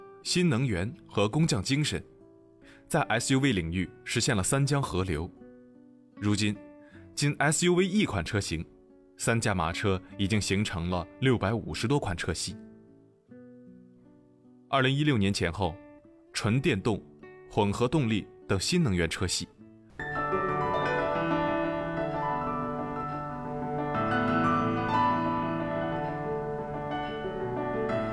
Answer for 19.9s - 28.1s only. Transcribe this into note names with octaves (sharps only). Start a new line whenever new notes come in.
D3 A6
D4 E6
F#3 D6
D3 D6
D3 B5
D5
D4 B4
D4 E5
E3
D4
E3
D4
E3
D3 E5
D4 A5
B5
B3
E6
D3 D6
D3
D4
D3 E6
D4
B3
D3
D3
D4
A2 E6
B3 F#6
E3 E6
A2 D6
A2
B3
A5
D4 B5
E3
D4
E3
D4
E5
E3
F#5
D3 A5
D4
A3
D3
D3
D4
D4 F#5
A3
F#3
B2
D4
A3
A2 E5